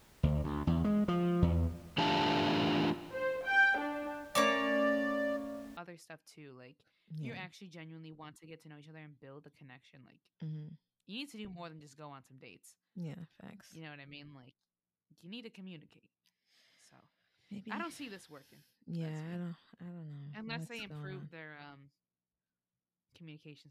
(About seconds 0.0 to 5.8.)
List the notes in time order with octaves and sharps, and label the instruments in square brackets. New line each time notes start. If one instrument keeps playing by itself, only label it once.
[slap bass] D2
D2
E2
G#3
F3
E2
[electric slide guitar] E3 A3 D4 F4 G4 A5
[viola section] C5
G5
D4
[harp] A3 C#4 [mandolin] A#3 C#5 D6 [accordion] D5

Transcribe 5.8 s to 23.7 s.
other stuff too. Like you Yeah. actually genuinely want to get to know each other and build a connection. Like hmm you need to do more than just go on some dates. Yeah. Facts. You know what I mean? Like you need to communicate. So Maybe. I don't see this working Yeah. I don't. I don't know. unless they what's going improve their um communication